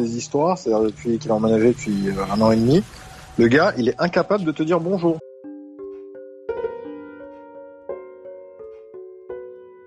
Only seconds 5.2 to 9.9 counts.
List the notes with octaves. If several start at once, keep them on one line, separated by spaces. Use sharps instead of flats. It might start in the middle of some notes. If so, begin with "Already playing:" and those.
Already playing: G4 C5
D4
G4
C5
A#4 C5
B4
A#4
D4
C#5
C#5
F#4 C5
C#5
A4
F#4
F#4 B4